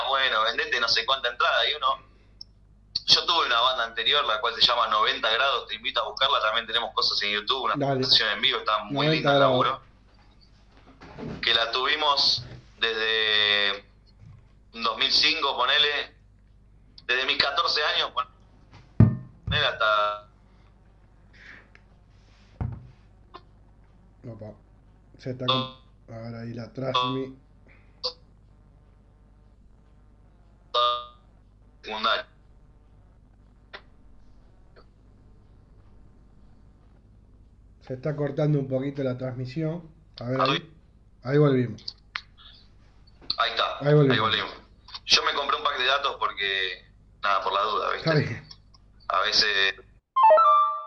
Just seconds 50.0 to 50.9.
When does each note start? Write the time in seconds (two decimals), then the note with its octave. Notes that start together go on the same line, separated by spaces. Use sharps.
50.16 C6
50.23 A5
50.30 D#5
50.37 E6
50.44 D6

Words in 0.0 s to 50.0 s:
bueno, vendete no sé cuánta entrada, y uno... Yo tuve una banda anterior, la cual se llama 90 grados, te invito a buscarla, también tenemos cosas en YouTube, una presentación en vivo, está muy 90 linda el laburo que la tuvimos desde 2005, ponele, desde mis 14 años, ponele hasta... Opa. Se está... Ahora ahí la transmi... Secundaria. Se está cortando un poquito la transmisión. A ver. Ah, ahí. Ahí. volvimos. Ahí está, Ahí ahí volvimos. volvimos. Yo me compré un pack de datos porque, nada, por la duda, ¿viste? A veces